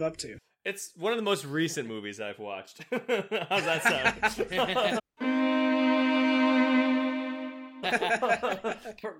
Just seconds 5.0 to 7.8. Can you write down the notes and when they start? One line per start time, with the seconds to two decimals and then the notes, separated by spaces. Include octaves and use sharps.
5.21 C4 D#4